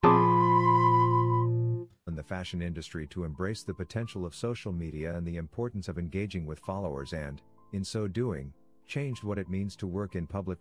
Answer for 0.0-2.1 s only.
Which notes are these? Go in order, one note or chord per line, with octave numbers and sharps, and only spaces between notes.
A#2 F3 G#4 A5 B5 C6 D6